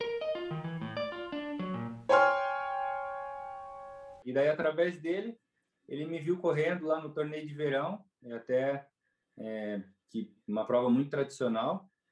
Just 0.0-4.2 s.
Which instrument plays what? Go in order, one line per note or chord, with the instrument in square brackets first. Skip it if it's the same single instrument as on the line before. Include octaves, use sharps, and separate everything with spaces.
[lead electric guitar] A#4
D#5
F4
D#3
E3
A2
D5
F4
D4
F#3
A#2
[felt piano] C#5 G5 G#5 C6 F6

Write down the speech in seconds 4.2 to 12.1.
E daí, através dele, ele me viu correndo lá no torneio de verão, até é, que uma prova muito tradicional.